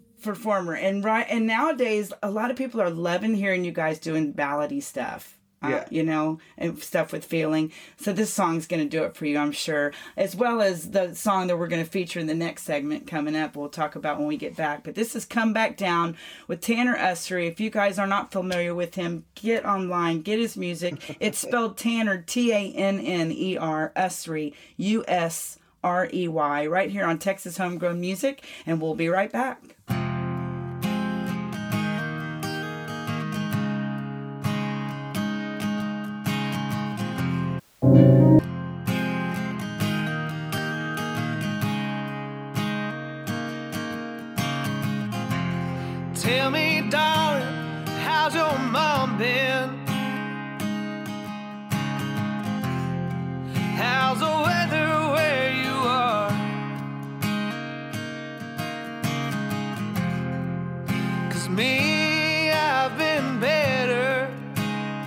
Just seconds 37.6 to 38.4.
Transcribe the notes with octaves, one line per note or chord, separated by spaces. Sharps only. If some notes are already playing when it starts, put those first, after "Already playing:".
C3 D#3 F#3 C4 C#4
D#4